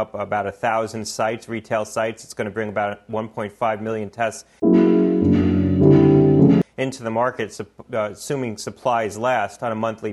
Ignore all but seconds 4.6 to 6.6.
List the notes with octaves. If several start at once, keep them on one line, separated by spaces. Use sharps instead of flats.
F#3 A#3 C#4 E4 G#4
F#2 C#3 F#3 A#3 D4
D3 G3 C4 E4
C#3 F3 A3